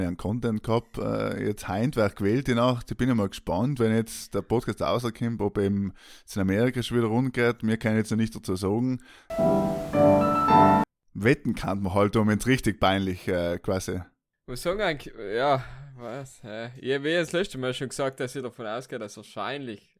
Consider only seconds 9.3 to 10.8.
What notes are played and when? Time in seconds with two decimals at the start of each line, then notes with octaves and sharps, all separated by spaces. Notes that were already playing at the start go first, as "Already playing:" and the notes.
Already playing: E5
9.38 E2 D3 G3
9.93 G2 D3 A3 D5
10.21 E6
10.35 E6
10.48 G2 D3 A3 A5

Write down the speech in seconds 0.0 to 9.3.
wir ja einen Content gehabt, äh, jetzt heint wer gewählt die Nacht. Ich bin ja mal gespannt, wenn jetzt der Podcast rauskommt, ob eben es in Amerika schon wieder rumgeht. Wir können jetzt noch nicht dazu sagen.